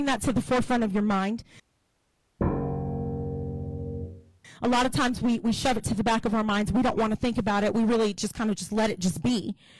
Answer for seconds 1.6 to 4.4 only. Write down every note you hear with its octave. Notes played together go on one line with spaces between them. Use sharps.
F#1 D#2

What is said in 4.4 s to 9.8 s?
A lot of times we, we shove it to the back of our minds. We don't want to think about it. We really just kind of just let it just be.